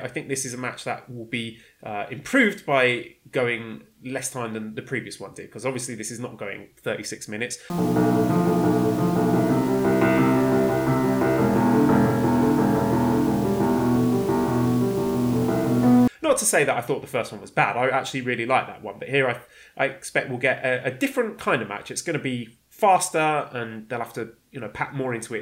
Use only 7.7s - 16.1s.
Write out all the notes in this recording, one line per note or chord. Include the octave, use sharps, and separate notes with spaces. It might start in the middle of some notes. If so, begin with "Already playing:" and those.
Already playing: F3
B1
B1
A2
F3
B1
B1
A2
F3
B1
C2
C3
G3
C2
C2
C3
G3
C2
C2
C3
G3
C2
E1
E2
D3
E1
E1
E2
D3
E1
E1
E2
D3
E1
G3
E2
B2
F1
G3
E2
B2
F1
G3
E2
B2
F1
C2
B2
B3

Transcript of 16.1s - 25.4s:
Not to say that I thought the first one was bad. I actually really like that one, but here I I expect we'll get a, a different kind of match. It's going to be faster and they'll have to you know pack more into it